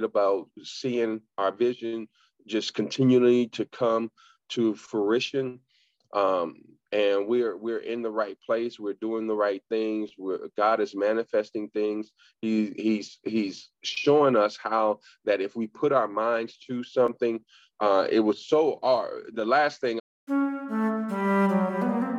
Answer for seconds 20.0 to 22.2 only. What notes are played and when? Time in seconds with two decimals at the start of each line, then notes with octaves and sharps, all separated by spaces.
20.28 C#4
20.69 A3
21.09 G3
21.49 F#3
21.69 G3
21.82 B3
21.89 A#3
22.02 C4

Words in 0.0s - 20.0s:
about seeing our vision just continually to come to fruition. Um, and we're we're in the right place. We're doing the right things. We're, God is manifesting things. He, he's he's showing us how that if we put our minds to something, uh, it was so hard. The last thing